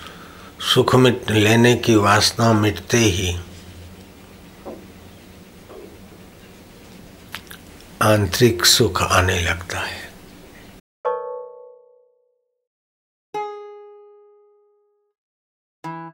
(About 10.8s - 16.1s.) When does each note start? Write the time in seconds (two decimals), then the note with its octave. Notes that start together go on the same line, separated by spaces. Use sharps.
11.05 A#4 B4 C#5 D#5 A5 C#6
13.34 G#4
15.84 E3